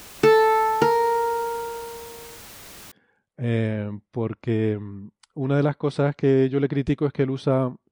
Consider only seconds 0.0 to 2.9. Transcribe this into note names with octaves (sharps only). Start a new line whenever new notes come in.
A4
A#4